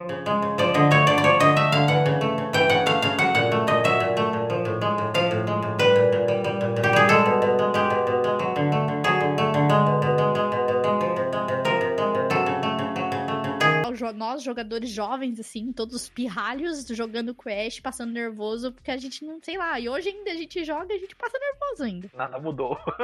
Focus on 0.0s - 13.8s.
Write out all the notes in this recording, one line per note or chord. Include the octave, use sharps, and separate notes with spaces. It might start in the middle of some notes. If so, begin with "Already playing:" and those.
Already playing: F3
C#3
G#3
C#3
F3 D5
D3 D#5
A3 C#5
D3 D5
D5
F3 C#5
D3 D#5
A3 E5
D3 F5
E3 F#5
C#3
A3
C#3
E3 G5
C#3 F#5
A3 F5
C#3 F5
F#3 F#5
A#2 F#5
A3
A#2 D#5
F#3 E5
A#2
A3
A#2
F3
A2
G#3
A2
F3 F5
A2
G#3
A2
G3 B4
A#2
A#2
G3
G3
A#2
A#2
G4
G3 G#4
G#3 A4
B2
B2
G#3
G#3 G4
B2
B2
G#3
F#3
D3
A3
D3
F#3 G#4
D3
A3
D3
G#3
B2
B2
G#3
G#3
B2
B2
G#3
F3
C3
G#3
C3
F3 A#4
C3
G#3
C3
F#3 A4
C#3
A3
C#3
F#3
C#3
A3
C#3
D#3 G#4